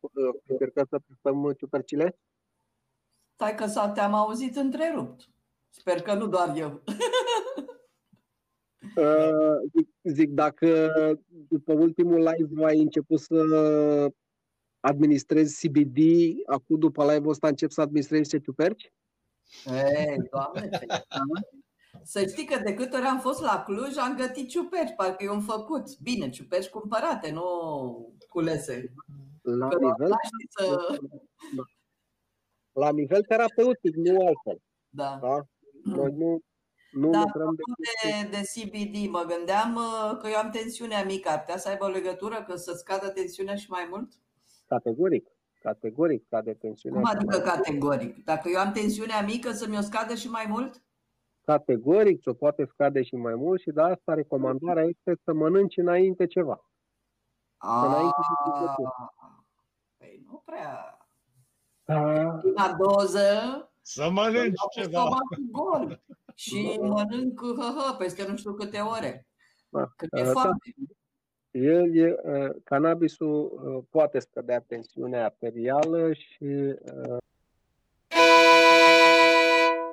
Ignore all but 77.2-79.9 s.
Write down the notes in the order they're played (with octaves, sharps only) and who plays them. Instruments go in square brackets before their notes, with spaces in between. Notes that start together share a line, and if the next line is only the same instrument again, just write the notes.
[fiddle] E4 B4